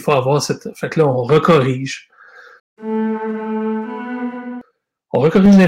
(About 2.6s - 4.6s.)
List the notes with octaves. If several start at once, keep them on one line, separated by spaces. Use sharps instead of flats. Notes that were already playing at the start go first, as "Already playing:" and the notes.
A3
A3
B3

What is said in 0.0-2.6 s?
faut avoir cette. Fait que là, on recorrige